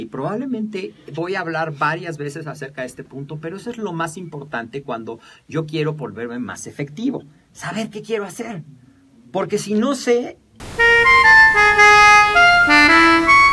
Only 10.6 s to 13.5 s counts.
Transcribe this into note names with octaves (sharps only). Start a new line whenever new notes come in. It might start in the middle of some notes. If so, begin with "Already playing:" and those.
A#4
C6
A5
G#4
G#4
F5
D4
E4
C#6